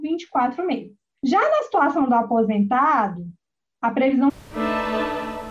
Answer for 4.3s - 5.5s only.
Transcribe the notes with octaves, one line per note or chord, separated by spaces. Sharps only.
A3 D4 D#4 B4 E5 A5